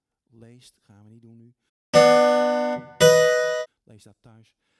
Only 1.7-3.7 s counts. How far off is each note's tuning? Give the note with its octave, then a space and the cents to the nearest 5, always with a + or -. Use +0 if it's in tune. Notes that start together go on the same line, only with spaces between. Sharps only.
B3 +0 D4 +30
B4 +0 D#5 +0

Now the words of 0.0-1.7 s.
leest, gaan we niet doen nu,